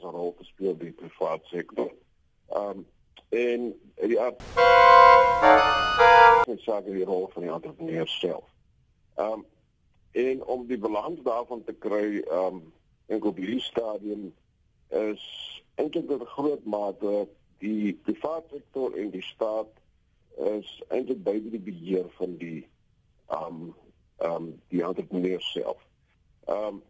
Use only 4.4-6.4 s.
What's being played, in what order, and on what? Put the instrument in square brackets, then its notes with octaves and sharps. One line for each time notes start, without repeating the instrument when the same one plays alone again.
[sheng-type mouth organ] B4 C5 F5 C6 C#6
D#4 A4 C#5 D5 F5 F#5
D#6 F#6
A#4 B4 F5 G#5 D6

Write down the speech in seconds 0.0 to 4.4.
'n rol te speel deur die private sektor. Ehm um, en die aard